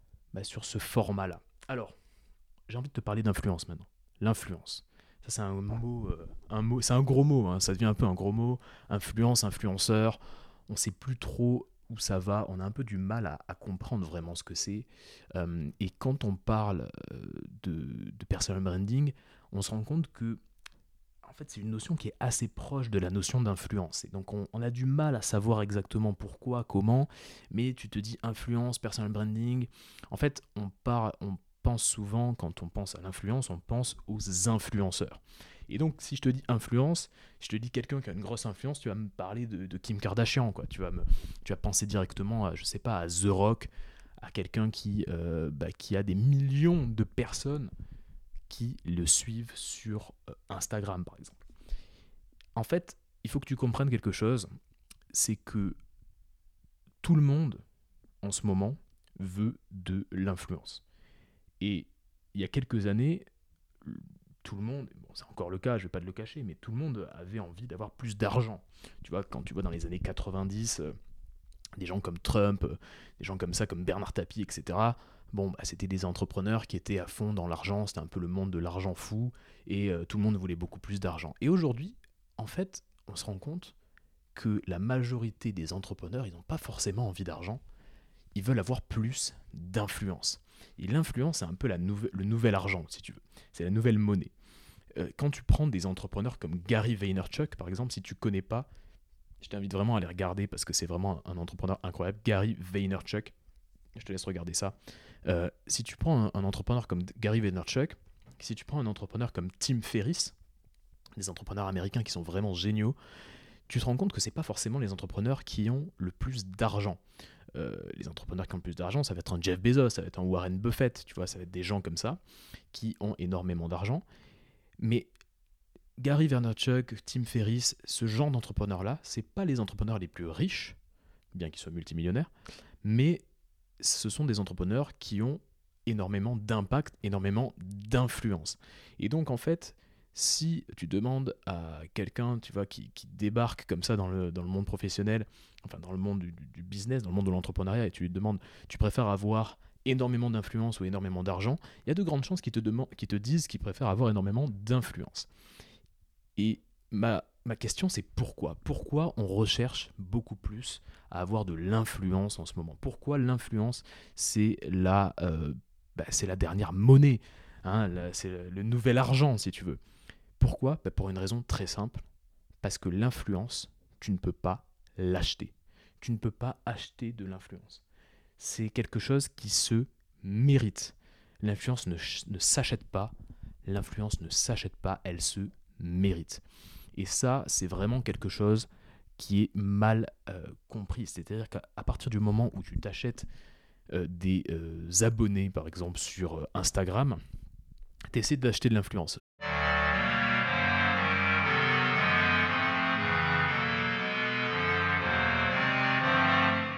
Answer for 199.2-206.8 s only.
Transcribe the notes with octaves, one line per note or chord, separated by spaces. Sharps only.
D2 D3 F#3 D5
B2 G3 A#3 C#5
F#2 D3 F#3 A#3 C5
F#2 D#3 G3 A#4
C3 D#3 F#3 B3 A4
F#2 D3 F3 G#3 B3
G#2 F3 A3 C4
F2 C#3 E3 G#4
B2 F#3 A#3 A4
B2 G#3 B3
F#2 D3 F3
E2 B2 F#3 A#3 C5
C3 D#3 G#3 C4 D5
G2 D3 F3 A3 C4 C5